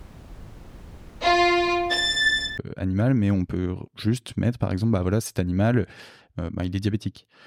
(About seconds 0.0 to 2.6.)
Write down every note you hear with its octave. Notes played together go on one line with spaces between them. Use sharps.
F4
A6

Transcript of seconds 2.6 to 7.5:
animal, mais on peut juste mettre, par exemple, bah voilà, cet animal, euh, bah, il est diabétique.